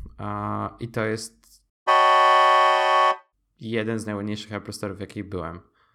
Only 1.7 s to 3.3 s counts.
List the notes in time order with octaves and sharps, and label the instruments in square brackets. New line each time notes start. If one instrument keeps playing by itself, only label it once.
[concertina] F#4 C#5 D#5 G5 A5 B5